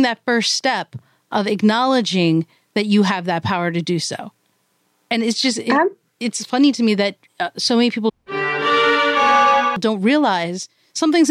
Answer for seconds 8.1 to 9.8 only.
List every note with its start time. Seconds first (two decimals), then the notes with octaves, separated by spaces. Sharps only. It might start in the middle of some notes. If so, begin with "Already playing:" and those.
8.30 D3 G4
8.61 D4 A#4 D5
9.14 B3 C#5 G#5 D6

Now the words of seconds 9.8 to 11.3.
don't realize something's